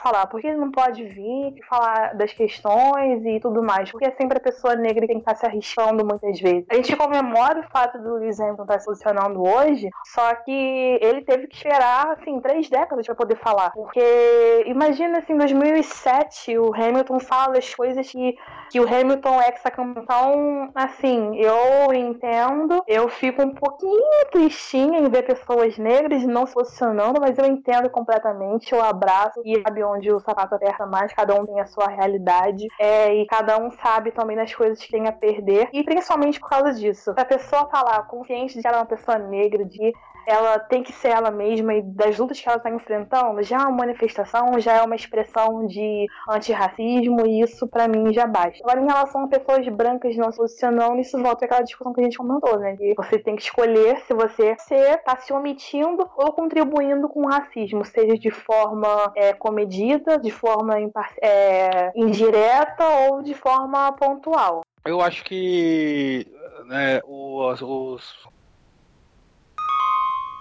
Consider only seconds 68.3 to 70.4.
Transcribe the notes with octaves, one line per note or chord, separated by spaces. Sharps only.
D#6
C#6
C6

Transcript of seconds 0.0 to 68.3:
falar, porque ele não pode vir e falar das questões e tudo mais, porque é sempre a pessoa negra que tem que estar se arriscando muitas vezes. A gente comemora o fato do Lewis Hamilton estar tá se posicionando hoje, só que ele teve que esperar, assim, três décadas para poder falar. Porque imagina, assim, em 2007, o Hamilton fala as coisas que, que o Hamilton é ex-campeão. Então, assim, eu entendo, eu fico um pouquinho tristinha em ver pessoas negras não se posicionando, mas eu entendo completamente, eu abraço e sabe onde o sapato aperta mais, cada um tem a sua realidade, é, e cada um sabe também das coisas que tem a perder, e principalmente por causa disso. Falar consciente de que ela é uma pessoa negra, de ela tem que ser ela mesma e das lutas que ela está enfrentando, já é uma manifestação, já é uma expressão de antirracismo e isso para mim já basta. Agora, em relação a pessoas brancas não se posicionando, isso volta àquela discussão que a gente comentou, né? Que você tem que escolher se você está se omitindo ou contribuindo com o racismo, seja de forma é, comedida, de forma é, indireta ou de forma pontual. Eu acho que né, os, os,